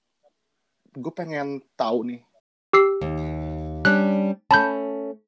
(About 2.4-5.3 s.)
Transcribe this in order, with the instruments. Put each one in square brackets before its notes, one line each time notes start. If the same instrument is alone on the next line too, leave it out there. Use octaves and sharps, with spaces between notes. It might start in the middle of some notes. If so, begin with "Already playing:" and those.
[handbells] G4 E6 C7
[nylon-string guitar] D#2
[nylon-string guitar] G3 C#4 D4 [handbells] F#6
[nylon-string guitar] A3 C#4 [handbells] A5 B5 G6